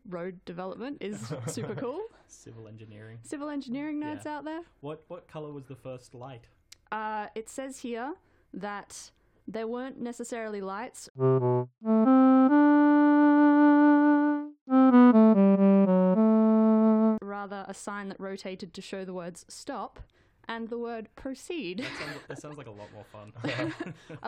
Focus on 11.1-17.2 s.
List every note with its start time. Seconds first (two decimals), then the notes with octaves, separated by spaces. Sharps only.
11.18 C3
11.40 B2
11.84 A3
12.05 C4
12.49 D4
14.70 C4
14.91 B3
15.13 A3
15.35 G3
15.57 G3
15.86 F#3
16.15 A3